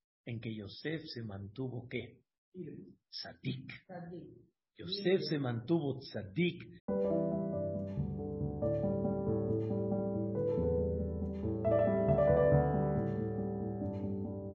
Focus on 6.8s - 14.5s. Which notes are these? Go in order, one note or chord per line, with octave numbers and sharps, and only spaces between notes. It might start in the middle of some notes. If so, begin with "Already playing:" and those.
G3 B4
D5
E3 E5
G3 E5
G2 D5
G3
D2
D3
D2
A2 D5
G3
G3
A2
A2
G3
G3
A2
D3 B4
A4
E2
B4
G3
G3
G3
A2
A2 E5
D5
E5
G3
D2 E5
D5
D2 B4
D5
D2
G3
A2
A2
G3
A2
G2 D4
G3
G3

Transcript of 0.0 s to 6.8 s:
En que Yosef se mantuvo qué? Tzadik. Yosef se mantuvo tzadik,